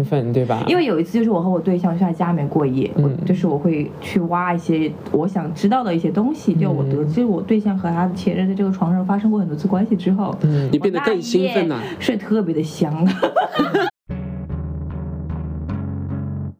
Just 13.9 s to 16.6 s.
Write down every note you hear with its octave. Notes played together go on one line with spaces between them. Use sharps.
D#2 C#3 F#3
D#2 C#3 F#3
D#2 C#3 F#3
D#2 C#3 F#3
F#2 C#3 G#3 C#4
F#2 C#3 G#3 C#4